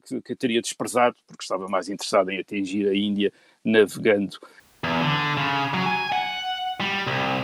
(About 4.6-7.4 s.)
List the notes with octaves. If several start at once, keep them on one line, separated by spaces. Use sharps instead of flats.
E2
D3
C#3
F#3
G#5
F#5
G3
C2